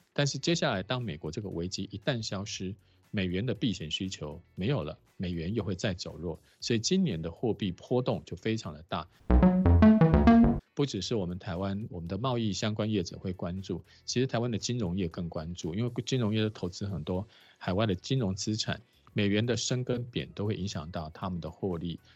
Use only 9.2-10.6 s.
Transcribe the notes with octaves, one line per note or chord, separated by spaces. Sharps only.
B1
F#3
F2
A3
E3
D2
A#3
G1